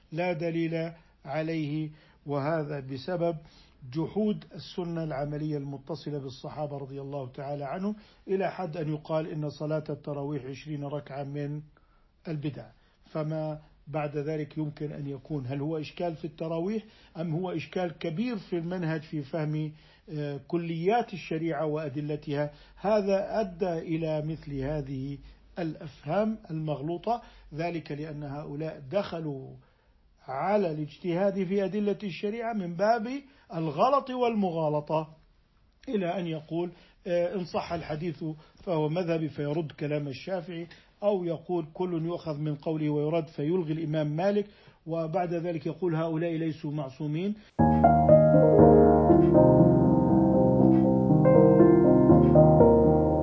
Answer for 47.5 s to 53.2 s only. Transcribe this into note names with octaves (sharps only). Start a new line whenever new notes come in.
D#2 G#5
D#3 F5
D#2 D#5
D#3 C5
A#4
G#4
D#2 A#4
G#4
D#3
C2 F4
C3 D#4
F3 F4
C2
C2
C3
C2
C3
D#3
C5
C2 A#4
C2 F4
C3 D#4
D#2 F4
D#3 D#5
D#2 A#4
D#3